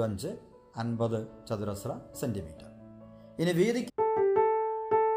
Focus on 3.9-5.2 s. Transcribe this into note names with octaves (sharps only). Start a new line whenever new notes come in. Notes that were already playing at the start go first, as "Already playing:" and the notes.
A4
G4
A4
A4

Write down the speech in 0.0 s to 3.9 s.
അഞ്ച് അൻപത് ചതുരശ്ര സെന്റിമീറ്റർ ഇനി വീതിക്ക്